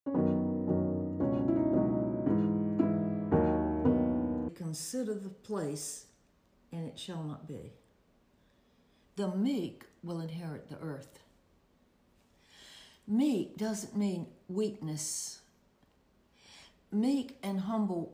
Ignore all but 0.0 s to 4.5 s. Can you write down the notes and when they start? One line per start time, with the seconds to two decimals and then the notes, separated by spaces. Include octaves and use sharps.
0.06 C#4
0.14 F#2 D#3 F#3 B3
0.68 F#2 D#3 F#3
1.20 C#2 B2 F#3 C#4
1.38 C#4
1.48 E4
1.56 D#4
1.73 C#2 B2 F#3 D#4
2.26 G#2 E3
2.79 G#2 E3 E4
3.32 D#2 D#3 F#3
3.84 D#2 D#3 F#3 B3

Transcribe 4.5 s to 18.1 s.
consider the place, and it shall not be. The meek will inherit the earth. Meek doesn't mean weakness. Meek and humble